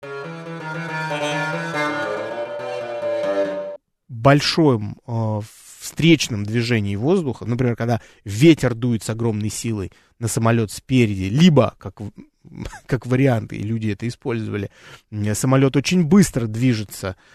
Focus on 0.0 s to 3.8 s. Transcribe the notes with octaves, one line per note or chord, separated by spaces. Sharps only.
C#3
E3
E3
D#3
E3
D#3
D3
D3
D#3
E3
D3
A2
G#2
A2
A#2
B2
B2
A#2
A2
G2
F#2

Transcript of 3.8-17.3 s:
большом э, встречном движении воздуха, например, когда ветер дует с огромной силой на самолет спереди, либо, как, как варианты, и люди это использовали, самолет очень быстро движется